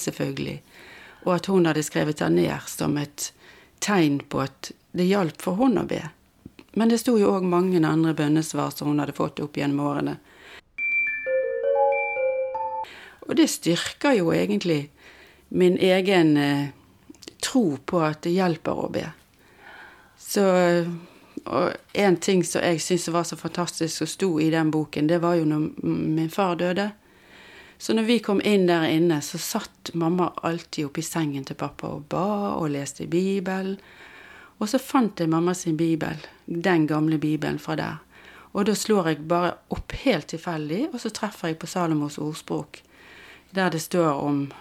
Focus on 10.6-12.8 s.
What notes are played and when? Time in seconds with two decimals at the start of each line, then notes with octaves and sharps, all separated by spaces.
10.78 D7
10.92 D7
11.07 A6
11.26 C5
11.43 A#4
11.63 C#5
11.75 G#5
11.92 D7
12.16 C5
12.54 A5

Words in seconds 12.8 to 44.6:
Og det styrker jo egentlig min egen eh, tro på at det hjelper å be. Så Og en ting som jeg syntes var så fantastisk og sto i den boken, det var jo når min far døde. Så når vi kom inn der inne, så satt mamma alltid oppi sengen til pappa og ba og leste Bibelen. Og så fant jeg mamma sin bibel, den gamle bibelen fra der. Og da slår jeg bare opp helt tilfeldig, og så treffer jeg på Salomos ordspråk, der det står om